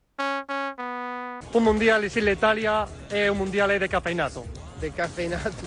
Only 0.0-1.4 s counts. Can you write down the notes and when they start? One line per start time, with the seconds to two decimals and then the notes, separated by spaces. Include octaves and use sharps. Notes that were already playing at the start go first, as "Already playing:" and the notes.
0.19 C#4
0.49 C#4
0.78 B3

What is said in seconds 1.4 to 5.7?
Un mondiale sin l'Italia e un mondiale decaffeinato.